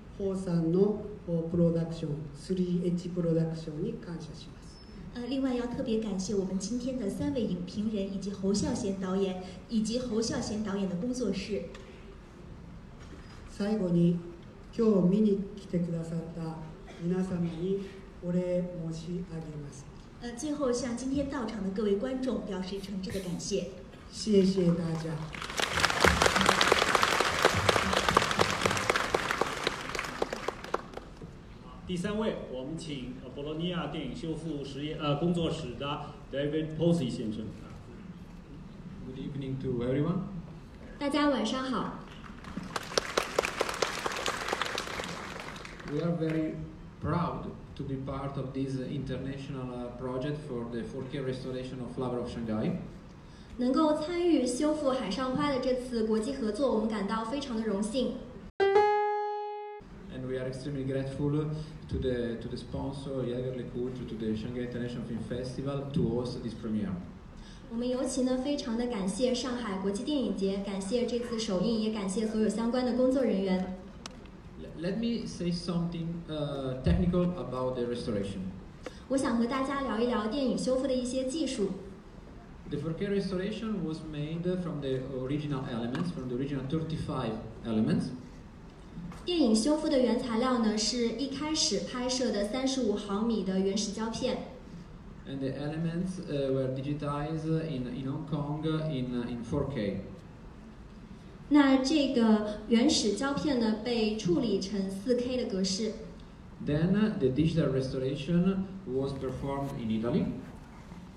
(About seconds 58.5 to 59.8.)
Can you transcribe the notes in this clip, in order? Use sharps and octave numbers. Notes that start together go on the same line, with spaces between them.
G4
G#4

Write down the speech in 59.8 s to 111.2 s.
And we are extremely grateful to the, to the sponsor, Jaeger LeCoultre, to the Shanghai International Film Festival to host this premiere. 我们尤其呢非常的感谢上海国际电影节，感谢这次首映，也感谢所有相关的工作人员。L- Let me say something uh, technical about the restoration. 我想和大家聊一聊电影修复的一些技术。The 4K restoration was made from the original elements, from the original 35 elements. 电影修复的原材料呢是一开始拍摄的三十五毫米的原始胶片。And the elements uh, were digitized in, in Hong Kong in, uh, in 4K. 那这个原始胶片呢被处理成 4K 的格式。Then uh, the digital restoration was performed in Italy.